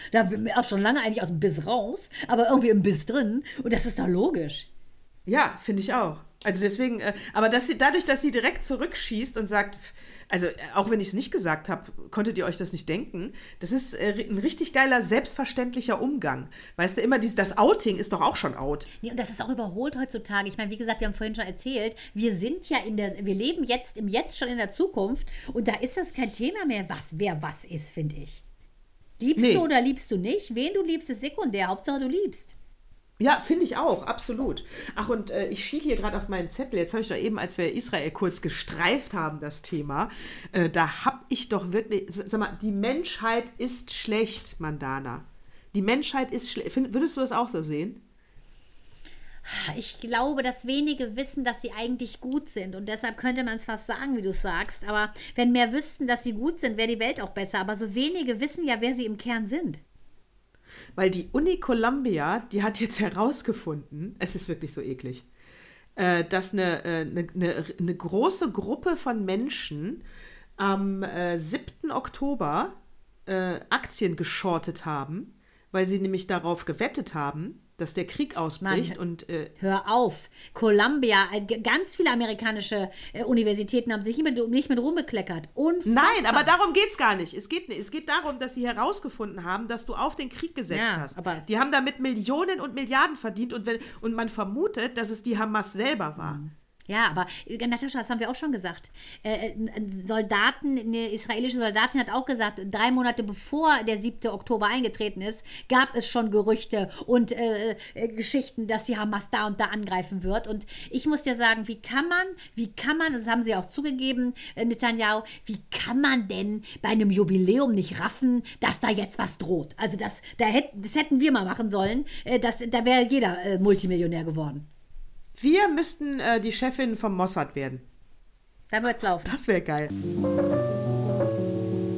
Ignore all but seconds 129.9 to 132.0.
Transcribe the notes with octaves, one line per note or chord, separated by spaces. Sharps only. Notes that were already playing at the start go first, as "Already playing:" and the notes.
Already playing: G2
D3 F3
G2
C5
D3 F3 C#5
B2 D5
G#3
B2
G#3
D5
A2 C#5
F#3
A2
F#3